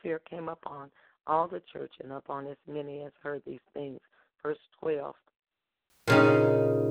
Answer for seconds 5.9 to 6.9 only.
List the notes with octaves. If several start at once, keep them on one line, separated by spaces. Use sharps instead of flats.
A#2 C#3 D#4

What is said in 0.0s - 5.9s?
fear came upon all the church and upon as many as heard these things. Verse twelve.